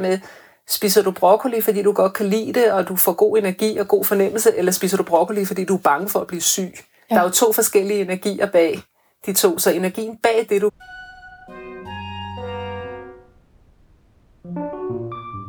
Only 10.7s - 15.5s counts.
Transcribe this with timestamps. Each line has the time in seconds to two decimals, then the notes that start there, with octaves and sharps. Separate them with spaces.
10.80 F#5 F#6
11.48 F#3 B3 F#4 C5 D#5
11.85 F#2 G3 G#5 A#5
12.37 A#3 B3
12.82 C4 F#4
14.45 F3
14.56 D4
14.73 F#4
14.90 A#2
15.12 D6
15.34 G2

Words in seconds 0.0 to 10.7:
med, spiser du broccoli, fordi du godt kan lide det, og du får god energi og god fornemmelse, eller spiser du broccoli, fordi du er bange for at blive syg? Ja. Der er jo to forskellige energier bag de to, så energien bag det, du